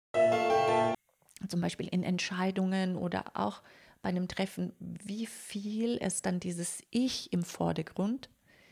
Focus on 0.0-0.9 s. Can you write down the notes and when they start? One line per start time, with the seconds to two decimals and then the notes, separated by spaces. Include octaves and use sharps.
0.14 A#2 E5
0.32 A3 F5
0.50 A3 G5
0.68 A#2 A5